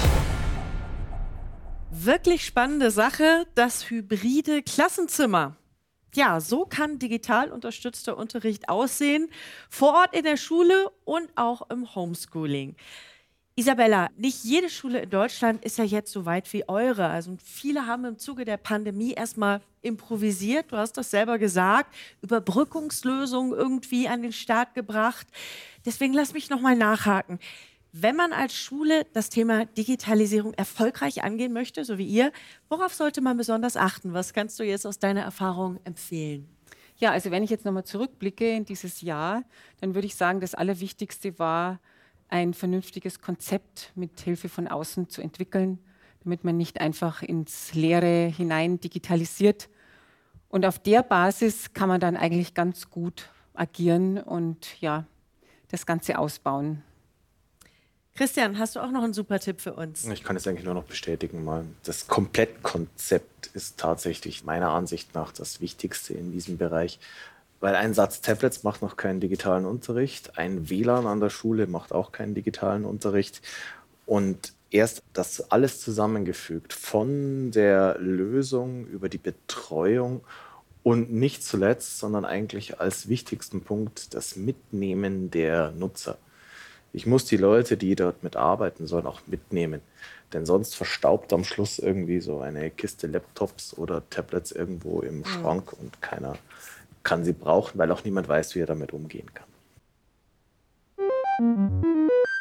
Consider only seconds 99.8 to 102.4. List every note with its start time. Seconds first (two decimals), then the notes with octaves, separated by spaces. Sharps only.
100.98 G4
101.09 C5
101.24 G5
101.39 A#3
101.56 G3
101.69 F#2
101.83 E4
101.94 D#4
102.09 B4
102.25 G6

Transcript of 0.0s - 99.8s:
Wirklich spannende Sache, das hybride Klassenzimmer. Ja, so kann digital unterstützter Unterricht aussehen, vor Ort in der Schule und auch im Homeschooling. Isabella, nicht jede Schule in Deutschland ist ja jetzt so weit wie eure. Also viele haben im Zuge der Pandemie erstmal improvisiert, du hast das selber gesagt, Überbrückungslösungen irgendwie an den Start gebracht. Deswegen lass mich nochmal nachhaken. Wenn man als Schule das Thema Digitalisierung erfolgreich angehen möchte, so wie ihr, worauf sollte man besonders achten? Was kannst du jetzt aus deiner Erfahrung empfehlen? Ja, also wenn ich jetzt nochmal zurückblicke in dieses Jahr, dann würde ich sagen, das Allerwichtigste war, ein vernünftiges Konzept mit Hilfe von außen zu entwickeln, damit man nicht einfach ins Leere hinein digitalisiert. Und auf der Basis kann man dann eigentlich ganz gut agieren und ja, das Ganze ausbauen. Christian, hast du auch noch einen super Tipp für uns? Ich kann es eigentlich nur noch bestätigen. Mal. Das Komplettkonzept ist tatsächlich meiner Ansicht nach das Wichtigste in diesem Bereich. Weil ein Satz Tablets macht noch keinen digitalen Unterricht, ein WLAN an der Schule macht auch keinen digitalen Unterricht. Und erst das alles zusammengefügt, von der Lösung über die Betreuung und nicht zuletzt, sondern eigentlich als wichtigsten Punkt das Mitnehmen der Nutzer. Ich muss die Leute, die dort mitarbeiten sollen, auch mitnehmen. Denn sonst verstaubt am Schluss irgendwie so eine Kiste Laptops oder Tablets irgendwo im mhm. Schrank und keiner kann sie brauchen, weil auch niemand weiß, wie er damit umgehen kann.